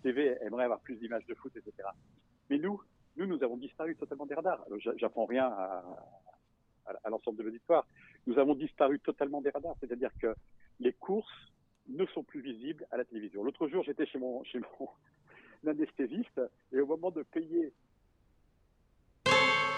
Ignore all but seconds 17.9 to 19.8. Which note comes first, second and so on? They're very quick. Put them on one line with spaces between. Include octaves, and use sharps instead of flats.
C5 C#5 A4